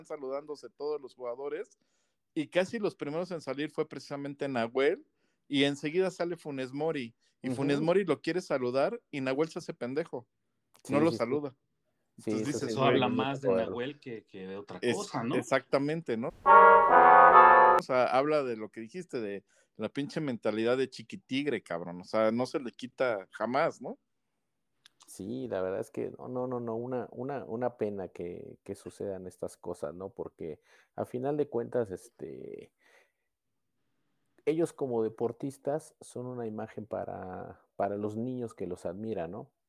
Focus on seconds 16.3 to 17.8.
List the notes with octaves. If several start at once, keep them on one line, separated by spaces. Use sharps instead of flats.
G3 G#3 C#4 A#4
F2 C#3 B3
B2 F3 F#3 B3 G#4 A4